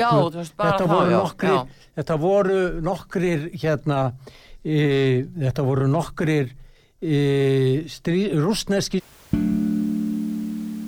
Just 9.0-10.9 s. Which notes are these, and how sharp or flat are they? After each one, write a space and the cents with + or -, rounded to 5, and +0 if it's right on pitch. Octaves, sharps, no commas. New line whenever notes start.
F#3 -20 A3 -5 D4 +0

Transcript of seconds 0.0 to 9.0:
já, þetta, voru já, nokkrir, já. þetta voru nokkrir, hérna, e, þetta voru nokkrir strí, rúsneski